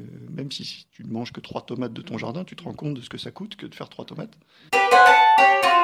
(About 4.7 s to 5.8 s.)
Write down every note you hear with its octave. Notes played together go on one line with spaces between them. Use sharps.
G4 B4
B4 C5 F#5 G#5
F#5 A5
G4 C#5
F4 F#4